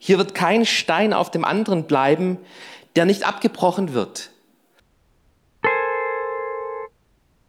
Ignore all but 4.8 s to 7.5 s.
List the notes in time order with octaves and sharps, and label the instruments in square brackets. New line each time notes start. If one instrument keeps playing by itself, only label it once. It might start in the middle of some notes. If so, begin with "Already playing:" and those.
[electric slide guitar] A4 C5 [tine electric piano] A#4 G#5 G#6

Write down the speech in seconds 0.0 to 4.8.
hier wird kein Stein auf dem anderen bleiben, der nicht abgebrochen wird.